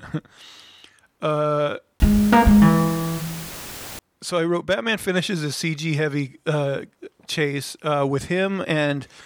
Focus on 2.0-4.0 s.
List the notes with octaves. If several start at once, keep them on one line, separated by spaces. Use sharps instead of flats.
G#3
A#3
G#3
E3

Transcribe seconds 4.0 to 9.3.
so I wrote Batman finishes a CG heavy uh, chase uh, with him and